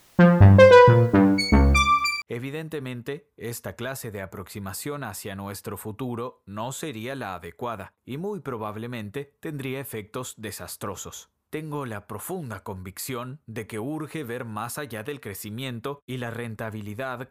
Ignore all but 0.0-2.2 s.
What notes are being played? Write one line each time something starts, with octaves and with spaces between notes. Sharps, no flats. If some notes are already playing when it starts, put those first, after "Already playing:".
F3
G2
C5
B4
A#2
G2
C#7
C#2
D6
D7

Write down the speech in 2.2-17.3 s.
Evidentemente, esta clase de aproximación hacia nuestro futuro no sería la adecuada y muy probablemente tendría efectos desastrosos. Tengo la profunda convicción de que urge ver más allá del crecimiento y la rentabilidad